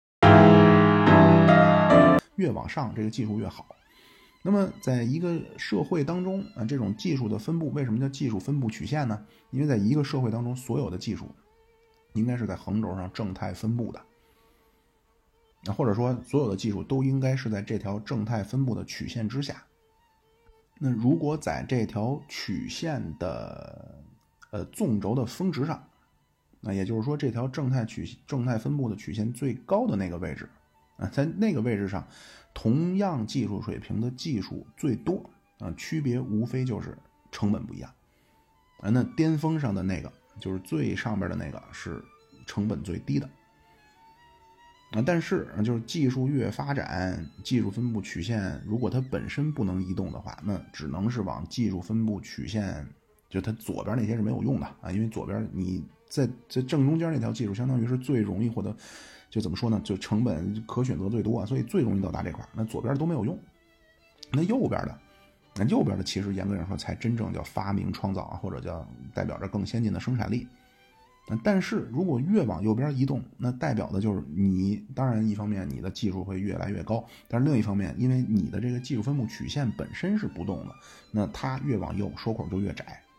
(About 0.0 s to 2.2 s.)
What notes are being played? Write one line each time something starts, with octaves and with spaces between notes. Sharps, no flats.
G#2 E3 F5 G5
G2 E3
D#5 F5
F2 D3 F3 D5 E5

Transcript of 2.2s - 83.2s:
越往上这个技术越好。那么在一个社会当中啊，这种技术的分布为什么叫技术分布曲线呢？因为在一个社会当中，所有的技术应该是在横轴上正态分布的。那或者说，所有的技术都应该是在这条正态分布的曲线之下。那如果在这条曲线的呃纵轴的峰值上，那也就是说，这条正态曲正态分布的曲线最高的那个位置啊，在那个位置上，同样技术水平的技术最多啊，区别无非就是成本不一样啊。那巅峰上的那个，就是最上边的那个，是成本最低的。啊，但是就是技术越发展，技术分布曲线如果它本身不能移动的话，那只能是往技术分布曲线，就它左边那些是没有用的啊，因为左边你在在正中间那条技术，相当于是最容易获得，就怎么说呢，就成本可选择最多，所以最容易到达这块那左边都没有用，那右边的，那右边的其实严格上说才真正叫发明创造啊，或者叫代表着更先进的生产力。但是如果越往右边移动，那代表的就是你。当然，一方面你的技术会越来越高，但是另一方面，因为你的这个技术分布曲线本身是不动的，那它越往右收口就越窄。